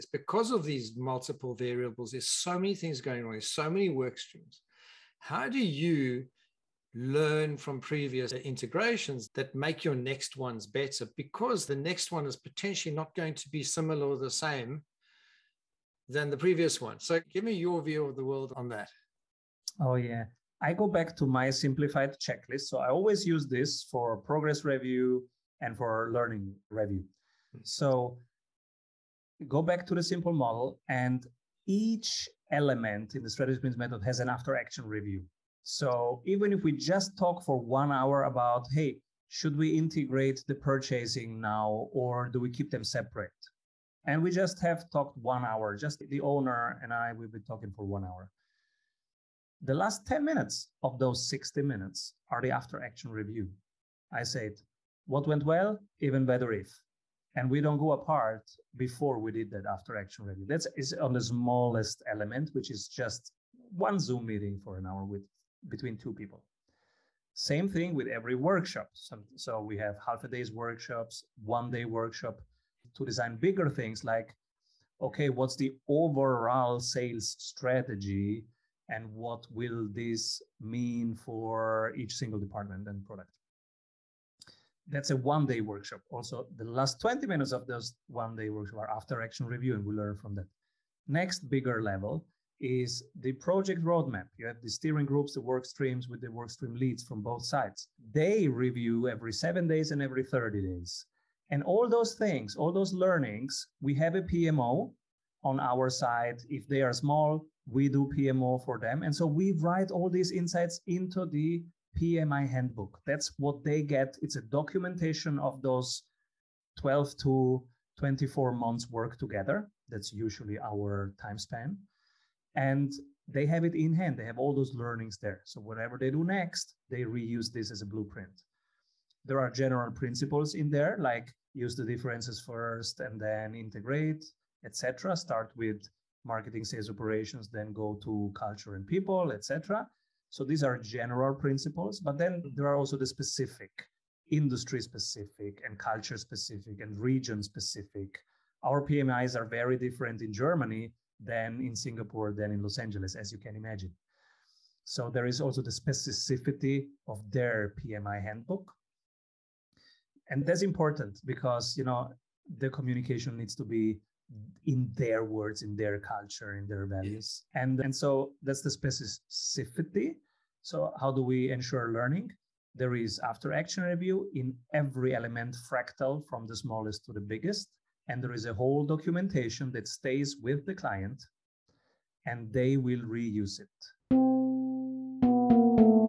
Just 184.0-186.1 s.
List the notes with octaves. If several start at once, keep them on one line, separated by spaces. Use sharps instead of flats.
C4
B3
A#3
A3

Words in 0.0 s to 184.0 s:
Because of these multiple variables there's so many things going on there's so many work streams. How do you learn from previous integrations that make your next ones better? Because the next one is potentially not going to be similar or the same than the previous one. So give me your view of the world on that. Oh yeah. I go back to my simplified checklist. So i always use this for progress review and for learning review. Hmm. So go back to the simple model and each element in the strategy sprints method has an after action review. So even if we just talk for one hour about, hey, should we integrate the purchasing now or do we keep them separate? And we just have talked one hour, just the owner and I, we've been talking for one hour. The last 10 minutes of those 60 minutes are the after action review. I said, what went well? Even better if. And we don't go apart before we did that after action review. That's is on the smallest element, which is just one Zoom meeting for an hour with between two people. Same thing with every workshop. So, so we have half a day's workshops, one day workshop to design bigger things like, okay, what's the overall sales strategy and what will this mean for each single department and product? That's a one day workshop. Also, the last 20 minutes of those one day workshop are after action review, and we learn from that. Next bigger level is the project roadmap. You have the steering groups, the work streams with the work stream leads from both sides. They review every seven days and every 30 days. And all those things, all those learnings, we have a PMO on our side. If they are small, we do PMO for them. And so we write all these insights into the PMI handbook. That's what they get. It's a documentation of those 12 to 24 months work together. That's usually our time span. And they have it in hand. They have all those learnings there. So whatever they do next, they reuse this as a blueprint. There are general principles in there, like use the differences first and then integrate, etc. Start with marketing, sales, operations, then go to culture and people, etc. So these are general principles, but then mm-hmm. there are also the specific, industry specific, and culture specific, and region specific. Our PMIs are very different in Germany than in Singapore, than in Los Angeles, as you can imagine. So there is also the specificity of their PMI handbook. And that's important because, you know, the communication needs to be in their words, in their culture, in their values. And, and so that's the specificity. So how do we ensure learning? There is after action review in every element fractal from the smallest to the biggest. And there is a whole documentation that stays with the client and they will reuse it